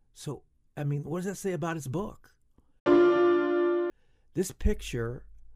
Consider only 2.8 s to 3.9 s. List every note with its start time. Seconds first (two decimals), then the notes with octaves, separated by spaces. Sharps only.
2.86 D4 F4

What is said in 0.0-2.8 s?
So, I mean, what does that say about his book?